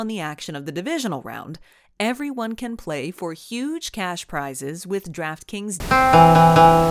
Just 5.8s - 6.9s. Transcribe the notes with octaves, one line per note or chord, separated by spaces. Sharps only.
C4
E3
E3
E3